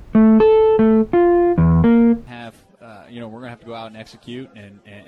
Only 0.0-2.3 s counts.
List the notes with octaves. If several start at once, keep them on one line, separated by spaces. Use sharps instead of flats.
A3
A4
A3
F4
E2
A#3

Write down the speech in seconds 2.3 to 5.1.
have, uh, you know, we're going to have to go out and execute and, and,